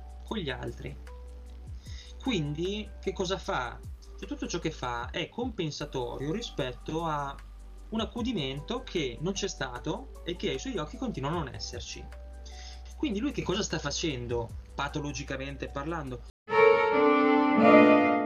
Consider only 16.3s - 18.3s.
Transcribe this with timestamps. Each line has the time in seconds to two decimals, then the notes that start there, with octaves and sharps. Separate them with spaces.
16.49 A4 A#4 C#5
16.91 C4 D4 A4
17.56 A#2 A3 B3 D4 D#5 F5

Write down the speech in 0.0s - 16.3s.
con gli altri. Quindi, che cosa fa? Cioè, tutto ciò che fa è compensatorio rispetto a un accudimento che non c'è stato e che ai suoi occhi continua a non esserci. Quindi lui che cosa sta facendo, patologicamente parlando?